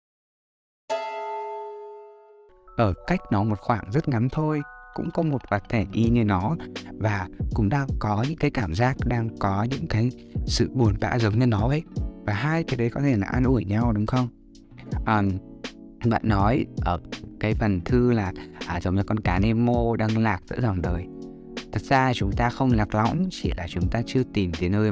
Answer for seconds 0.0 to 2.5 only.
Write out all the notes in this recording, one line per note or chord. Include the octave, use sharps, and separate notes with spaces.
G#4 E5 F5 A5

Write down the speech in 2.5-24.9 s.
ở cách nó một khoảng rất ngắn thôi, cũng có một vật thể y như nó. Và cũng đang có những cái cảm giác, đang có những cái sự buồn bã giống như nó ấy. Và hai cái đấy có thể là an ủi nhau, đúng không? Um, bạn nói ở cái phần thư là à, giống như con cá Nemo đang lạc giữa dòng đời. Thật ra chúng ta không lạc lõng chỉ là chúng ta chưa tìm thấy nơi